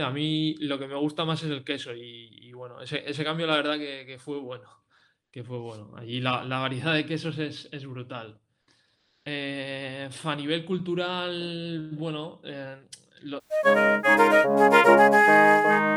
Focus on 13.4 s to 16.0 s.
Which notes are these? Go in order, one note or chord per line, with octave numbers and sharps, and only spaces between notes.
D#5
C#3 G#3 D#4 C#5
A#4 D#5
C#3 G#3 D#4 G#4 C#5
F4 A#4
A#4 D#5
C#3 G#3 C#4
G#4
F4 A#4
C#3 G#3 C#4 F4 A#4
G#4
G#4
D#3 G#3 D#4
D#3 G#3 D#4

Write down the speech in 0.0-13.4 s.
A mí lo que me gusta más es el queso y, bueno, ese, cambio la verdad que fue bueno que fue bueno. Allí la, variedad de quesos es, brutal. Eh, a nivel cultural, bueno, eh,